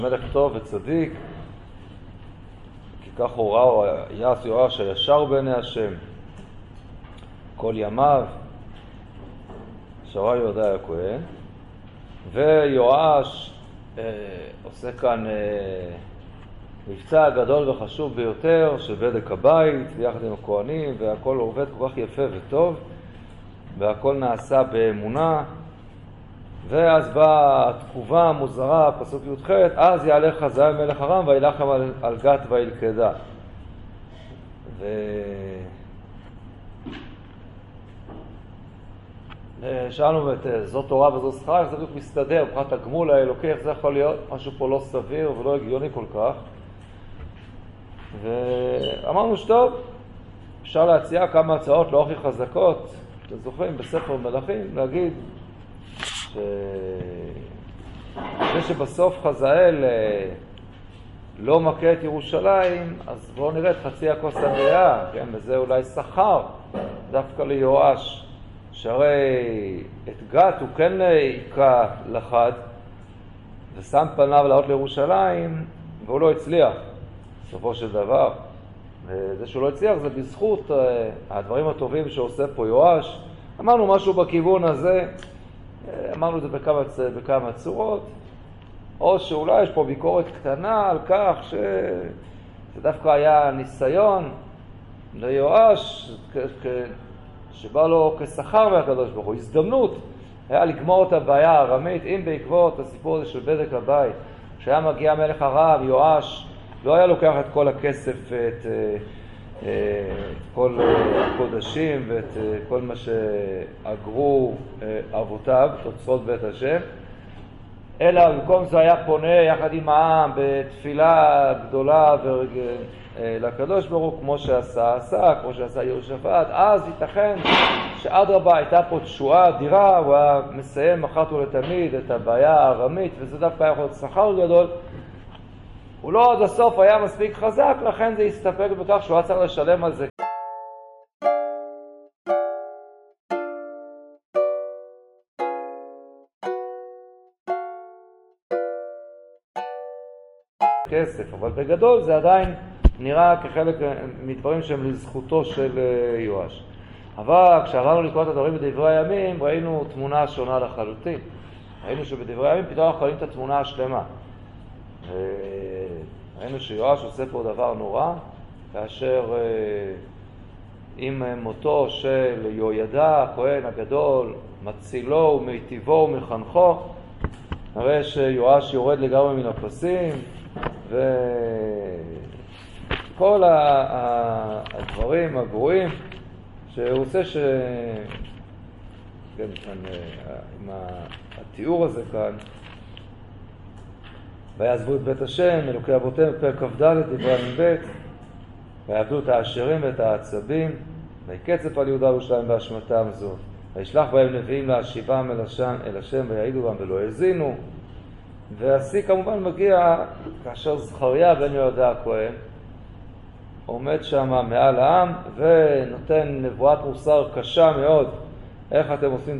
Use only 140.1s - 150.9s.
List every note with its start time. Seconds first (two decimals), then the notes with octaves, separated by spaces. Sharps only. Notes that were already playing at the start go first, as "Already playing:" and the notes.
140.19 A4 C#5 F5 A5
141.22 D4 G#4 D5 F5
142.26 F4 G#4 D5 F#5
143.30 D4 F4 A4 F5
144.34 F#4 B4 D5
145.39 C#4 F4 G#4 B4
146.43 F#4 B4 F#5 B5
147.47 F#4 A4 F5
148.51 F4 B4 D5
149.56 B4 D5 F#5 A5
150.61 A4 F5 G#5 B5